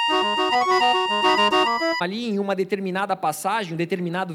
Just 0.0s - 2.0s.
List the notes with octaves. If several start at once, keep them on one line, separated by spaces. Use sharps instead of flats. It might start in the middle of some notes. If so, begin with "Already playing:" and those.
Already playing: A#5
D#4 F#4
G#3
D#4 F#4
B3 B5
C#6
F#4 B5
B3 A#5
F#4
G#3
D#4 F#4 B5
G#3 A#5
D#4 F#4 A#5
A#3 B5
E4